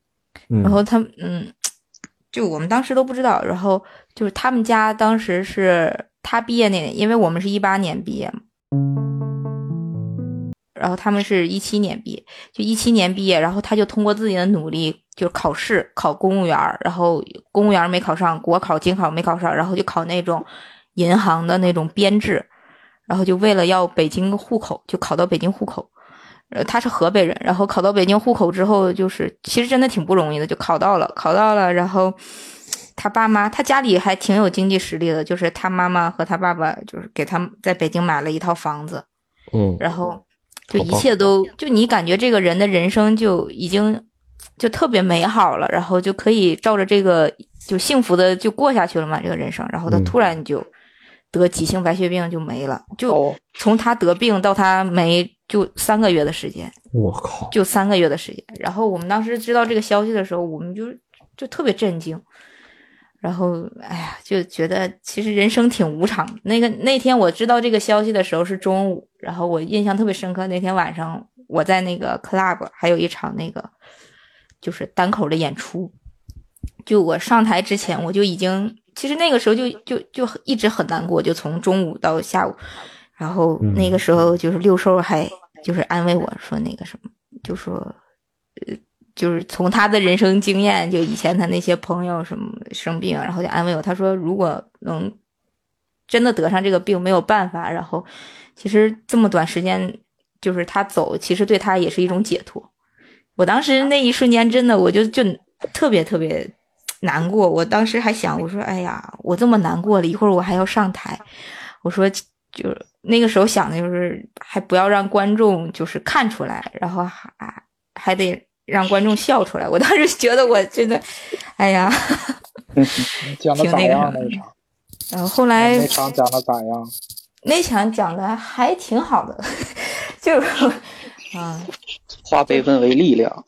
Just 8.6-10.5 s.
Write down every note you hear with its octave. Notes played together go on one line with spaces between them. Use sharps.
C#3
A3
A3
A3
E3
A2
B3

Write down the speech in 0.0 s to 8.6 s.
嗯，然后他嗯，就我们当时都不知道，然后就是他们家当时是他毕业那年，因为我们是一八年毕业嘛，